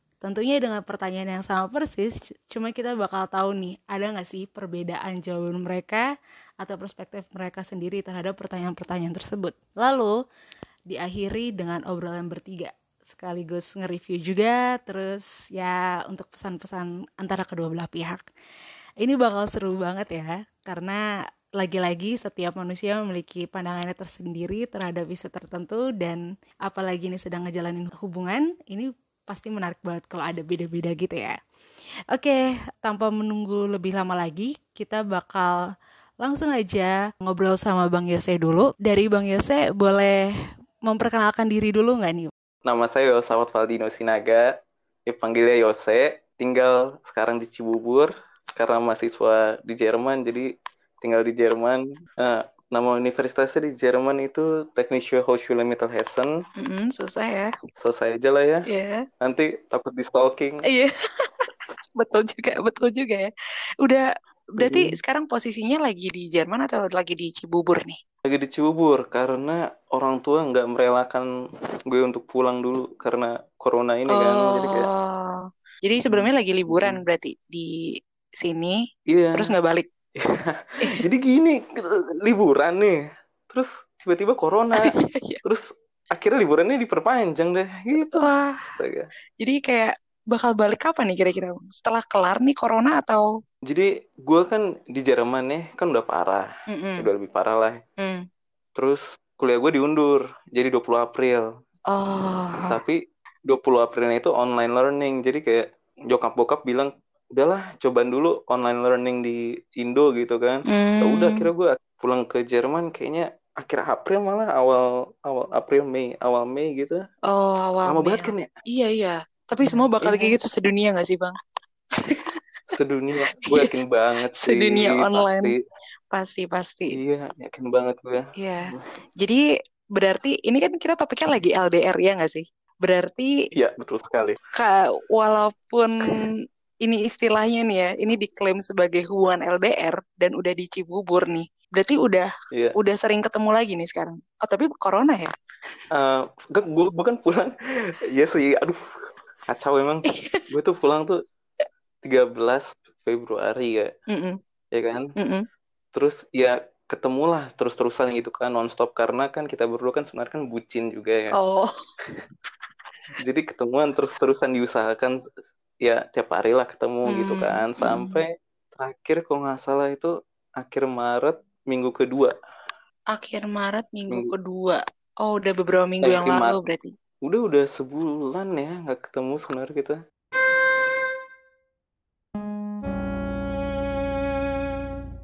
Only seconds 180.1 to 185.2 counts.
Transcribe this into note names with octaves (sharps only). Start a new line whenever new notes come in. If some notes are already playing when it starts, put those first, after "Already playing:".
C5
G#3
F1 A#1 G3 C#4